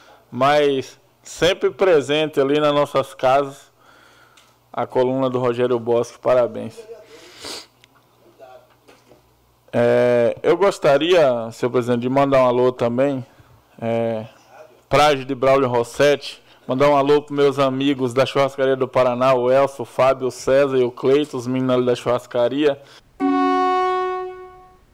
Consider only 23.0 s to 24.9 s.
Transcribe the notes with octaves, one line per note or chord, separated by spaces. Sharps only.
C#4 F#4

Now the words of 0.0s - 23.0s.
Mas sempre presente ali nas nossas casas a coluna do Rogério Bosque, parabéns. É, eu gostaria, senhor presidente, de mandar um alô também, é, de Braulio Rossetti, mandar um alô para meus amigos da churrascaria do Paraná, o Elso, o Fábio, o César e o Cleito, os meninos da churrascaria.